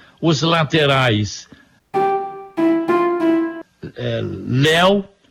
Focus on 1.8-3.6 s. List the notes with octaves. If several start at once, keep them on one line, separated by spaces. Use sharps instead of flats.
G4
E4
F4
E4